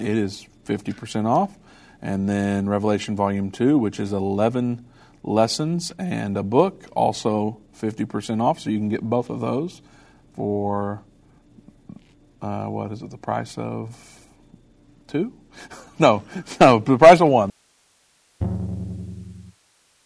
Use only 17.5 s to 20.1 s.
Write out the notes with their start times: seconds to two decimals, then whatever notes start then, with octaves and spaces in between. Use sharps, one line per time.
18.41 F2 A2 F3 F#3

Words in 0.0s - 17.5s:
It is fifty percent off, and then Revelation Volume Two, which is eleven lessons and a book, also 50% off, so you can get both of those for uh, what is it? The price of two? no, no, the price of one.